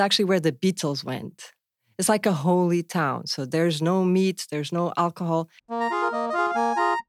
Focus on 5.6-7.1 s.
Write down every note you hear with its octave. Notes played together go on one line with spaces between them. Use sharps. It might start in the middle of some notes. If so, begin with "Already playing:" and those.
A#3
A#5
F4 G#4 F5
A#4
A#3 D#5
D#5
F4 G#4 F5
F5
A#3 G#5
F4 G#4 A#5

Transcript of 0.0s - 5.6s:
actually where the Beatles went. It's like a holy town. So there's no meat, there's no alcohol.